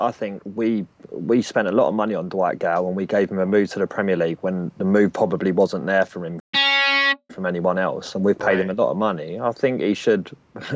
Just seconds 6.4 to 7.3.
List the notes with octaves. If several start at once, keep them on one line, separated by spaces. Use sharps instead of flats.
C#4